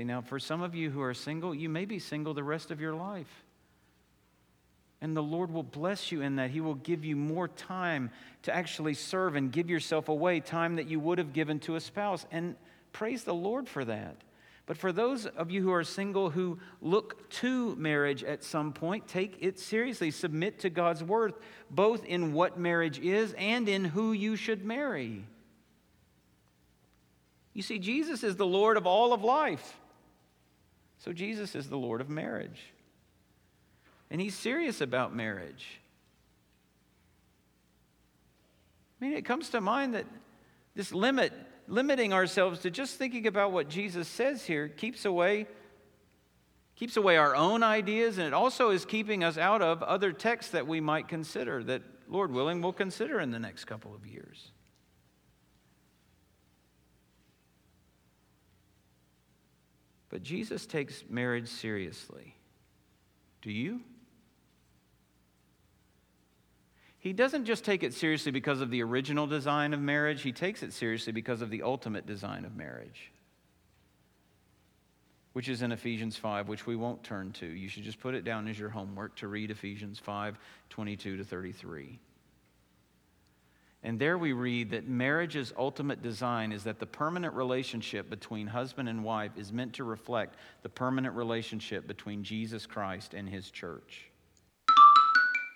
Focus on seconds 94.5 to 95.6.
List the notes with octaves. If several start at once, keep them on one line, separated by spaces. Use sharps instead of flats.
E6
D6
E6
F#6
D7